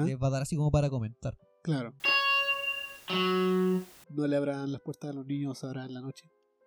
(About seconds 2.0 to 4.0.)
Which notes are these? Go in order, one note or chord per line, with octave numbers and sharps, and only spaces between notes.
C#5
F#3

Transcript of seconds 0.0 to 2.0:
les va a dar así como para comentar. Claro.